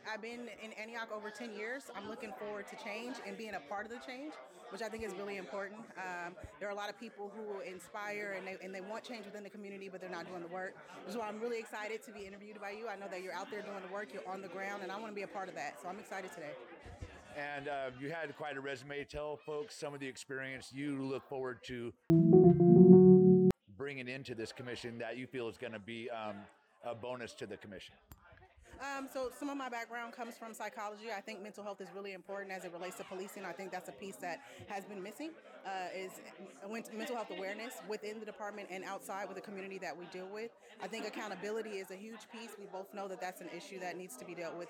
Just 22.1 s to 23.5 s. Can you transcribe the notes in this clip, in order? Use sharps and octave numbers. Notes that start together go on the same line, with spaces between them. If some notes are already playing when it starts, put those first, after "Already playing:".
Already playing: E3 E4
F#3 A3
F#4
D3 F3 F4
F3 F4
G3 A#3
F#3 F#4
D3 F#3 F#4
F#3 A3